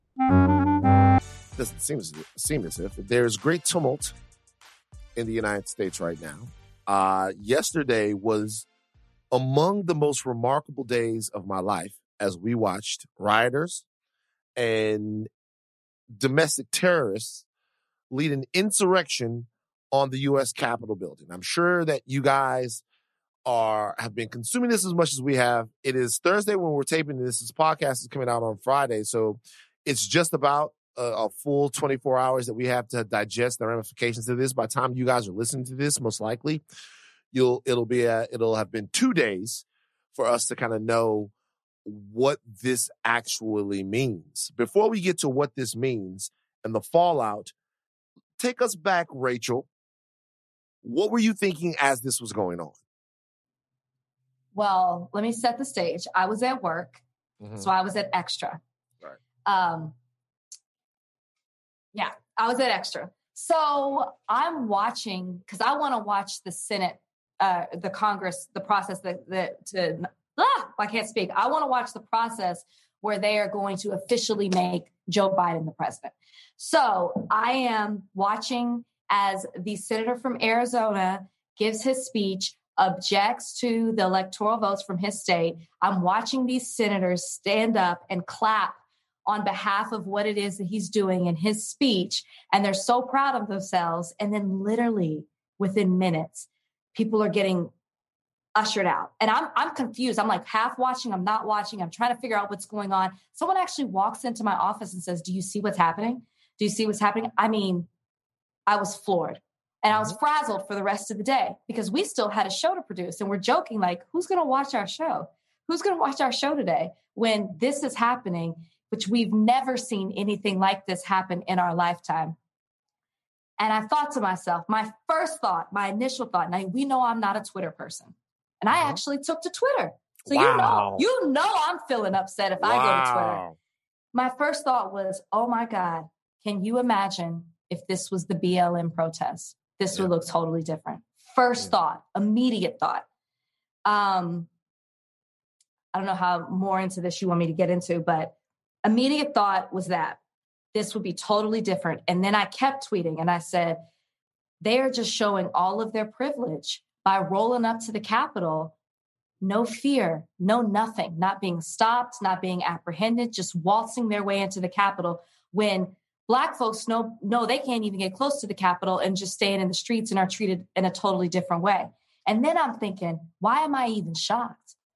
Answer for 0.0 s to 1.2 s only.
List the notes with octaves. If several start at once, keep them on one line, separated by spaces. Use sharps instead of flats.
C4
F#2 C#4
D4
C#4
D4
G2 C4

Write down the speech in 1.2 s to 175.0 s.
doesn't seem as seem as if there is great tumult in the United States right now. Uh, yesterday was among the most remarkable days of my life as we watched rioters and domestic terrorists lead an insurrection on the U.S. Capitol building. I'm sure that you guys are have been consuming this as much as we have. It is Thursday when we're taping this. This podcast is coming out on Friday, so it's just about a, a full 24 hours that we have to digest the ramifications of this. By the time you guys are listening to this, most likely, you'll it'll be a, it'll have been two days for us to kind of know what this actually means. Before we get to what this means and the fallout, take us back, Rachel. What were you thinking as this was going on? Well, let me set the stage. I was at work, so I was at extra. Right. Um, yeah, I was at extra. So I'm watching because I want to watch the Senate, uh, the Congress, the process that that to ah, I can't speak. I want to watch the process where they are going to officially make Joe Biden the president. So I am watching as the senator from Arizona gives his speech, objects to the electoral votes from his state. I'm watching these senators stand up and clap on behalf of what it is that he's doing in his speech. And they're so proud of themselves. And then, literally, within minutes, people are getting ushered out. And I'm I'm confused. I'm like half watching, I'm not watching. I'm trying to figure out what's going on. Someone actually walks into my office and says, "Do you see what's happening? Do you see what's happening?" I mean, I was floored. And I was mm-hmm. frazzled for the rest of the day because we still had a show to produce and we're joking like, "Who's going to watch our show? Who's going to watch our show today when this is happening?" Which we've never seen anything like this happen in our lifetime. And I thought to myself, my first thought, my initial thought, now we know I'm not a Twitter person. And I Mhm. actually took to Twitter. So Wow. you know, you know I'm feeling upset if I go to Twitter. My first thought was, oh my God, can you imagine if this was the BLM protest? This would look totally different. First Yeah. thought, immediate thought. Um, I don't know how more into this you want me to get into, but immediate thought was that this would be totally different. And then I kept tweeting and I said, they are just showing all of their privilege by rolling up to the Capitol. No fear, no nothing, not being stopped, not being apprehended, just waltzing their way into the Capitol when Black folks know, no, they can't even get close to the Capitol and just staying in the streets and are treated in a totally different way. And then I'm thinking, why am I even shocked?